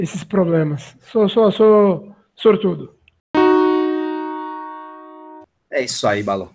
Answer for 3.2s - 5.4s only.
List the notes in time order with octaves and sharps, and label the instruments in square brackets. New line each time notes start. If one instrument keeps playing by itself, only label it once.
[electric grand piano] D#4 F#4